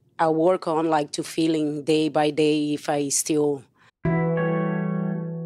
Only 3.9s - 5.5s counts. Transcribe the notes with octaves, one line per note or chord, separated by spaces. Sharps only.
E3 E4 F#4
G3 A3 C#5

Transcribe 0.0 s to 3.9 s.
I work on like to feeling day by day if I still